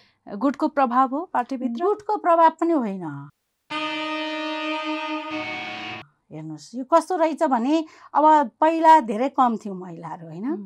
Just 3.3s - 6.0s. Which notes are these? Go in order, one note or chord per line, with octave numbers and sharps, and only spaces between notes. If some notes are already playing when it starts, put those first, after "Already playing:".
D4 D#4
A2 F#4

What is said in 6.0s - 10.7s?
हेर्नुहोस् यो कस्तो रहेछ भने अब पहिला धेरै कम थियौँ महिलाहरू होइन?